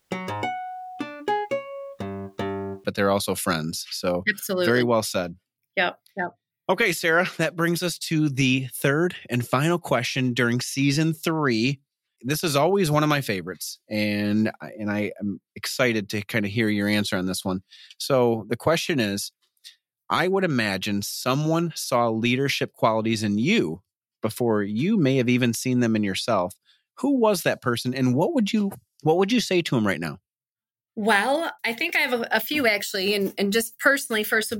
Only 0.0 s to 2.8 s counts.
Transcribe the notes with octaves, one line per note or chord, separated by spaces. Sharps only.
F#3
G#2
F#5
D4
G#4
C#5
G2
G2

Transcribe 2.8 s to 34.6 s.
but they're also friends. So, absolutely, very well said. Yep, yep. Okay, Sarah, that brings us to the third and final question during season three this is always one of my favorites, and and I am excited to kind of hear your answer on this one. So the question is, I would imagine someone saw leadership qualities in you before you may have even seen them in yourself. Who was that person, and what would you what would you say to him right now? Well, I think I have a, a, few actually, and, and just personally, first would